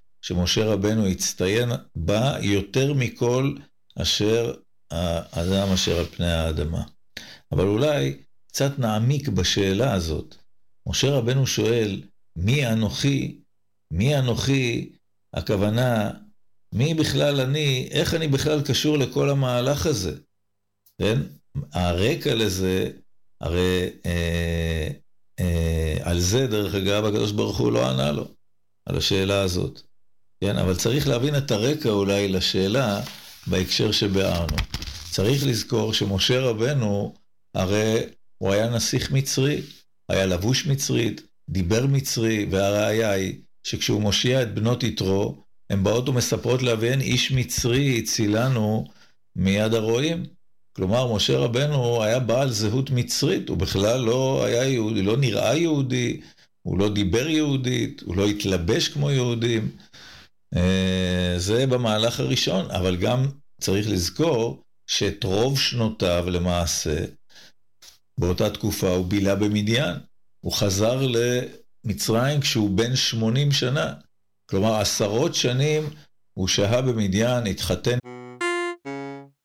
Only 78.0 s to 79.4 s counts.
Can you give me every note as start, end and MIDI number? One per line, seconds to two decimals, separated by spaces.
78.05 78.34 47
78.41 78.71 65
78.85 79.25 49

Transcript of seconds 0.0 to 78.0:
שמשה רבנו הצטיין בה יותר מכל אשר האדם אשר על פני האדמה. אבל אולי קצת נעמיק בשאלה הזאת. משה רבנו שואל, מי אנוכי? מי אנוכי? הכוונה, מי בכלל אני? איך אני בכלל קשור לכל המהלך הזה? כן? הרקע לזה, הרי אה, אה, על זה, דרך אגב, הקדוש ברוך הוא לא ענה לו, על השאלה הזאת. כן, אבל צריך להבין את הרקע אולי לשאלה בהקשר שביארנו. צריך לזכור שמשה רבנו, הרי הוא היה נסיך מצרי, היה לבוש מצרית, דיבר מצרי, והראיה היא שכשהוא מושיע את בנות יתרו, הן באות ומספרות לאביהן, איש מצרי הצילנו מיד הרועים. כלומר, משה רבנו היה בעל זהות מצרית, הוא בכלל לא היה יהודי, לא נראה יהודי, הוא לא דיבר יהודית, הוא לא התלבש כמו יהודים. אה, זה במהלך הראשון, אבל גם צריך לזכור שאת רוב שנותיו למעשה, באותה תקופה הוא בילה במדיין. הוא חזר למצרים כשהוא בן 80 שנה. כלומר, עשרות שנים הוא שהה במדיין, התחתן